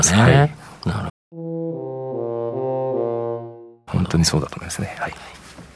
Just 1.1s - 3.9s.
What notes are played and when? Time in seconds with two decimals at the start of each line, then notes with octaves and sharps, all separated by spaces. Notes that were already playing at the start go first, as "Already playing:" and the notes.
1.32 E3
1.73 C3
2.12 A#2
2.53 C3
2.93 A#2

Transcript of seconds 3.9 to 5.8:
本当にそうだと思いますね。はい。